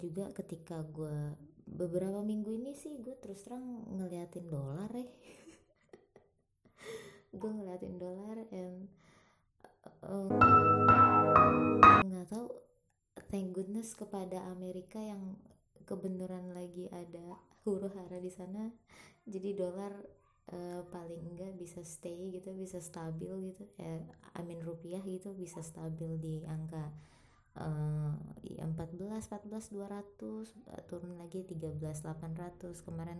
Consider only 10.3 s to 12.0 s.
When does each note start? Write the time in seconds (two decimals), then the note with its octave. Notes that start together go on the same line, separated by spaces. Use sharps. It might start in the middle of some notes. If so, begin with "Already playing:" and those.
Already playing: G#2 D#3 G#3 B3
10.41 E6
10.88 G#2 D#3 G#3 B3 E6
11.36 D#6
11.83 D#3 G#3 B3 D#6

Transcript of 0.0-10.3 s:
juga ketika gue beberapa minggu ini sih gue terus terang ngeliatin dolar ya gue ngeliatin dolar and eh,